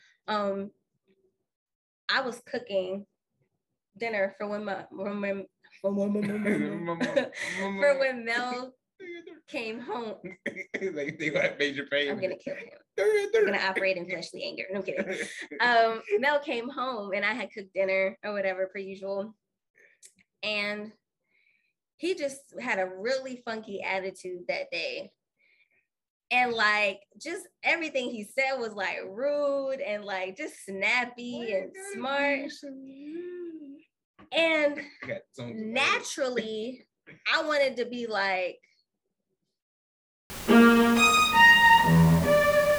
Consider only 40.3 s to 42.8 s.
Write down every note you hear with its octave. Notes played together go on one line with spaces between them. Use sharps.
A#3
D#6
A#5
E2
D5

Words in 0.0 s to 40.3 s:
Um, I was cooking dinner for when my when, when, for when Mel came home. like they got major pain. I'm gonna kill him. I'm gonna operate in fleshly anger. No I'm kidding. Um, Mel came home and I had cooked dinner or whatever per usual, and he just had a really funky attitude that day. And like just everything he said was like rude and like just snappy and smart. And naturally, I wanted to be like,